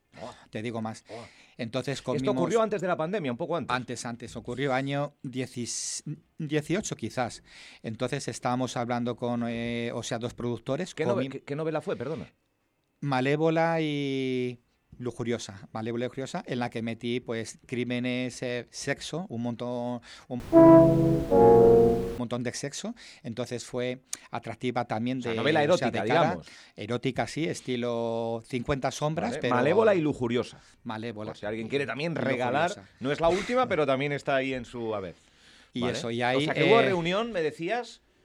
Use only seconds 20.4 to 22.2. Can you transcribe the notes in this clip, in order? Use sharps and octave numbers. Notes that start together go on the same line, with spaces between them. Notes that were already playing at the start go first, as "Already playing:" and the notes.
C#2 C#3 E3 E4
B1 A#2 F#3 A#3 C#4